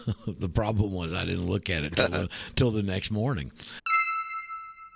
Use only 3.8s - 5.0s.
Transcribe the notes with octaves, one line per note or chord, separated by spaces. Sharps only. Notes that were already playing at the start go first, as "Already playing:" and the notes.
E6 C7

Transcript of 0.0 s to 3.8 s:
the problem was I didn't look at it till the, till the next morning.